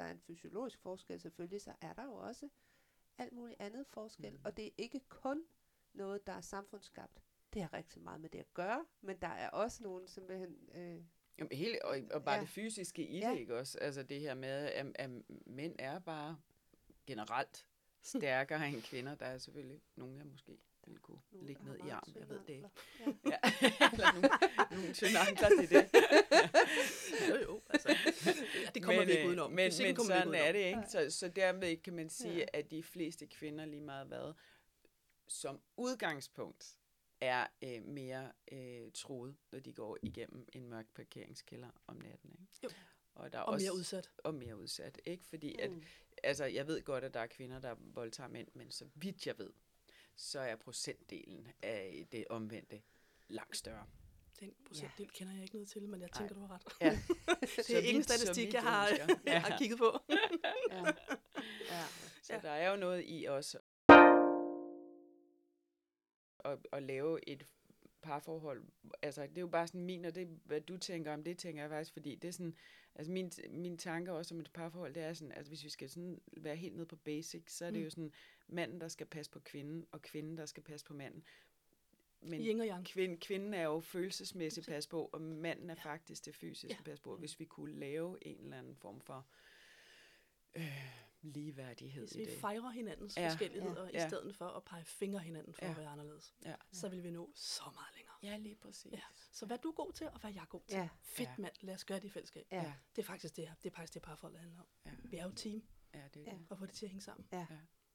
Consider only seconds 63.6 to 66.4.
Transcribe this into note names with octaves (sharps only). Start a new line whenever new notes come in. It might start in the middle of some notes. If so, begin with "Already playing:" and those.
D4 F4 A#4 C5 D#5 G5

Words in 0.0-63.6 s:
er en fysiologisk forskel selvfølgelig, så er der jo også alt muligt andet forskel. Mm. Og det er ikke kun noget, der er samfundsskabt. Det har rigtig meget med det at gøre, men der er også nogen simpelthen... Øh, Jamen, hele, og, og bare Ja. ja. det fysiske i Ja. det, ikke også? Altså det her med, at, at mænd er bare generelt stærkere end kvinder. Der er selvfølgelig nogle, jeg måske ville kunne nogen, ligge der ned i armen. Jeg ved det ikke. ankler. Ja. Eller nogle, nogle tynde ankler til det. Jo, jo, altså. Ja, det kommer men, vi ikke øh, udenom. Men, Fysikken men vi sådan ikke er udenom. det, ikke? Så, så dermed kan man sige, Ja. ja. at de fleste kvinder lige meget hvad, som udgangspunkt er øh, mere øh, troet, når de går igennem en mørk parkeringskælder om natten. Ikke? Jo. Og, der er Og også, mere udsat. og mere udsat. Ikke? Fordi at, Mm. altså, jeg ved godt, at der er kvinder, der voldtager mænd, men så vidt jeg ved, så er procentdelen af det omvendte langt større. Den procentdel kender jeg ikke noget til, men jeg tænker, du har ret. Ja. Det er ingen statistik, jeg har, jeg har kigget på. Ja. ja. Så Ja. der er jo noget i os